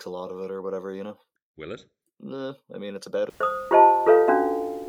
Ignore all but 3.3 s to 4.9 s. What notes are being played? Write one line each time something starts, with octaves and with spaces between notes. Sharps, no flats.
C5 D#6
F4 G4 C5 D#5 A5
F4 A4 B4 C#5 F5
C#4 D4 F#4 F5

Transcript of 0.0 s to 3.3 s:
a lot of it or whatever. You know. Will it? Nah, I mean it's about